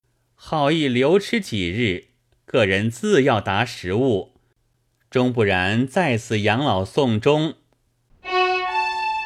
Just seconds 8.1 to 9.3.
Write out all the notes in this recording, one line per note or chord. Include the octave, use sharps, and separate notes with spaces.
F#4
A5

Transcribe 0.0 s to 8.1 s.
好意留吃几日，个人自要打食物，终不然在此养老送终。